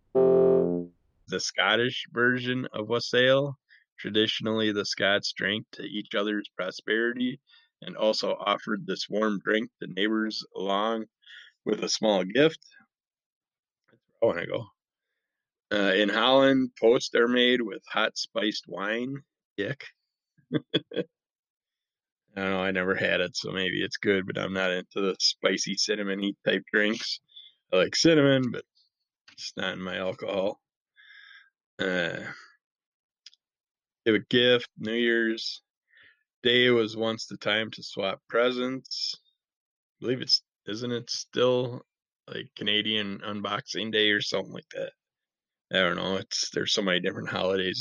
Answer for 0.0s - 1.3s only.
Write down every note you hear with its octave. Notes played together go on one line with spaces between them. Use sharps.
F2 C3